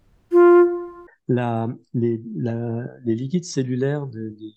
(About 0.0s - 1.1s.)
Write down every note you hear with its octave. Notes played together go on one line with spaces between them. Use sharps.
F4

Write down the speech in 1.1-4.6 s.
les, liquides cellulaires du